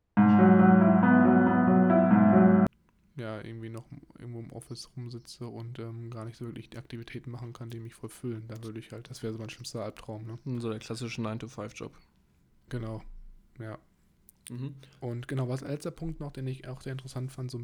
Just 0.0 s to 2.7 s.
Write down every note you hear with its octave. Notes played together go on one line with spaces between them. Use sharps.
G#2
F#3
F#3
E4
B3
F#3
B3
F#3
E4
G#2
F#3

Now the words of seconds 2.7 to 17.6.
ja, irgendwie noch irgendwo im Office rumsitze und ähm, gar nicht so wirklich die Aktivitäten machen kann, die mich voll füllen. Da würde ich halt, das wäre so mein schlimmster Albtraum. Ne? So der klassische 9-to-5-Job. Genau, ja. Mhm. Und genau, was als der Punkt noch, den ich auch sehr interessant fand, so ein